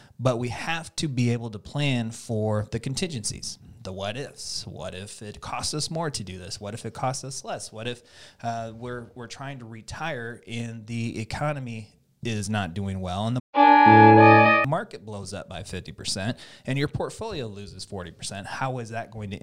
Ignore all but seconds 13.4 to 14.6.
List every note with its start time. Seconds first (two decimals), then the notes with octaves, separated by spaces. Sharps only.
13.55 D4 A#4 G#5
13.86 A2
14.17 D5 D#5